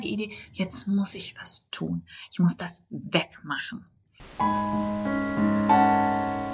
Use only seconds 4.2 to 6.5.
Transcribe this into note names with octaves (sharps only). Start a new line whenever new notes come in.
G#2 G#5 B5
G#2
C#4
G#2
C#4 F#5 A5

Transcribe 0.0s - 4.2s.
die Idee, jetzt muss ich was tun, ich muss das wegmachen.